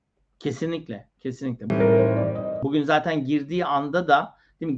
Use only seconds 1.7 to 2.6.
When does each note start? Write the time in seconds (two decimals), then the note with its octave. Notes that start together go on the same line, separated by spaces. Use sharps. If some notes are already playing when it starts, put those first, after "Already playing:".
Already playing: A2 E3 G3 C4 D#4
1.80 A#4
1.99 C5
2.17 D5
2.35 D#5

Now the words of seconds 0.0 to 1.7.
Kesinlikle, kesinlikle.